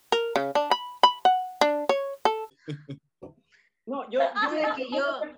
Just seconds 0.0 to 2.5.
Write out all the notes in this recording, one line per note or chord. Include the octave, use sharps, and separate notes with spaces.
A#4
C#3
D4
B5
B5
F#5
D4
C#5
A4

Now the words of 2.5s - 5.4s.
No, yo, O sea, que yo,